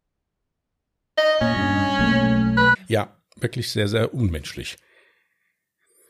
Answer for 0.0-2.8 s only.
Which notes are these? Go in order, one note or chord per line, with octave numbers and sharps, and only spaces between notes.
D#5
A#2 C#4
G2
B1 A3 A#3
B4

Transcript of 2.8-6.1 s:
Ja. ja, wirklich sehr, sehr unmenschlich.